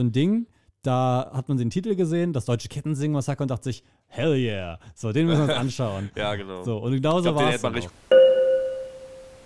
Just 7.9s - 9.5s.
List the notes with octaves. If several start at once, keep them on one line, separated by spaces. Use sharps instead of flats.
C5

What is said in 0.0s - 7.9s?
ein Ding, da hat man den Titel gesehen, das deutsche Kettensingen-Massaker und dachte sich, hell yeah, so, den müssen wir uns anschauen. ja, genau. So, und genau ich so glaube, den war es. hätte man richtig auch.